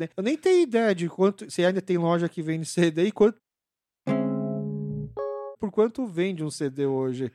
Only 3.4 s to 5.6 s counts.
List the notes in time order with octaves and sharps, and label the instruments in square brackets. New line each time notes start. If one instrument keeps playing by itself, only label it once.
[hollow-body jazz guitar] D2 G#3 C#4 [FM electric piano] C4 E5
[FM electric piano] A#1
G#4 C#5